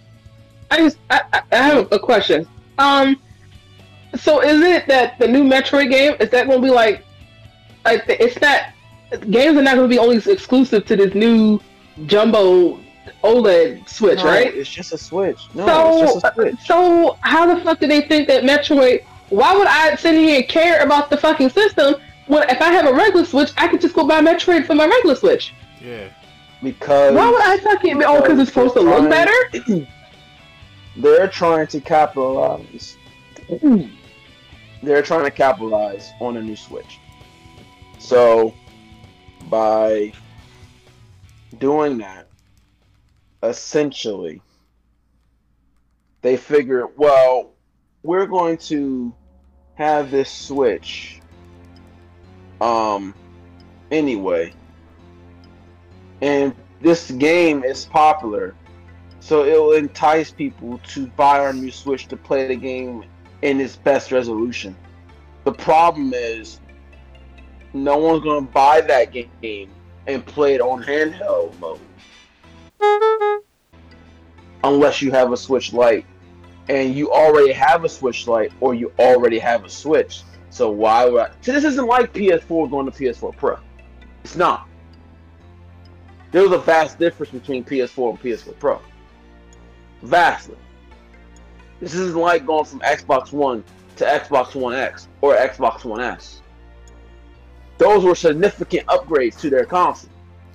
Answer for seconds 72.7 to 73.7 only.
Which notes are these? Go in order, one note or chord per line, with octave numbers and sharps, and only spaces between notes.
G#4
A4
G#4